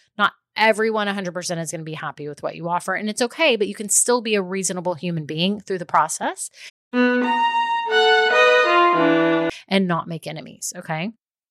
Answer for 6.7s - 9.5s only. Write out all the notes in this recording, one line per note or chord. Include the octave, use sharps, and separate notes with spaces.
B3
A#5
A4 F#5
B4 D#5
F4
E3 D4